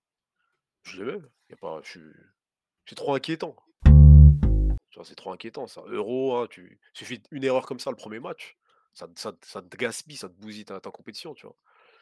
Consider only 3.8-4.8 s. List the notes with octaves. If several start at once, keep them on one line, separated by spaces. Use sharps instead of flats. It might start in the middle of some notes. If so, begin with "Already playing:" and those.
D2
G#1